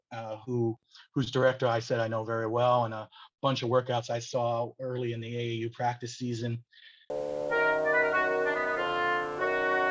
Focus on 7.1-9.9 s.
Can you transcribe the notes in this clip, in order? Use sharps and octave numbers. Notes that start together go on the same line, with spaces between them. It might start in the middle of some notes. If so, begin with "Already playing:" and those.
Already playing: D2 D3
F#2 D#3 A#4
D5
B4
A#4
F#2 D#3 F#4
F#4
D4
B3
B3
F2 D3 F4
F#2 D#3 F#4